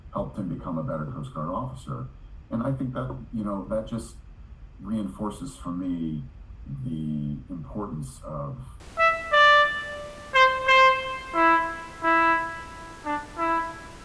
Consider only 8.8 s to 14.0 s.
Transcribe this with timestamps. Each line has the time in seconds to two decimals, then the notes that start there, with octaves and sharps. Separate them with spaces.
8.99 E5
9.32 D5
10.35 C5
10.67 C5
11.35 E4
12.03 E4
13.05 D4
13.38 E4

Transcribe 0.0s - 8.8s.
helped him become a better Coast Guard officer. And I think that, you know, that just reinforces for me the importance of